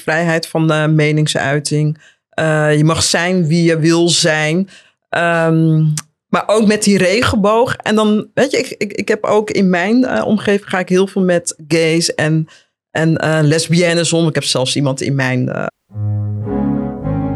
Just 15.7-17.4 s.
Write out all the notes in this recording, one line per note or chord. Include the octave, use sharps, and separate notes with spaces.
G#2
C2 C#3 G#3 B3 C#4
G#1 D#3 C4 C#4